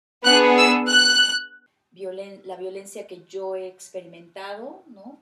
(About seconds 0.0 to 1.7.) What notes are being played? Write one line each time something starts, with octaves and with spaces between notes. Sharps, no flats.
B3 D4 G#4 F#6
E6
F#6